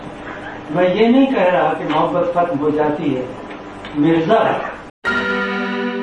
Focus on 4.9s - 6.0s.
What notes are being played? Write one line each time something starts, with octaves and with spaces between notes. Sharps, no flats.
G3 B3 F6 A#6